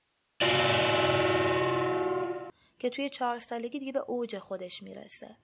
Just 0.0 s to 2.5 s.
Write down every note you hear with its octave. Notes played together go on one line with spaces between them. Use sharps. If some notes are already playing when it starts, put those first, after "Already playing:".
F4 F#4 D5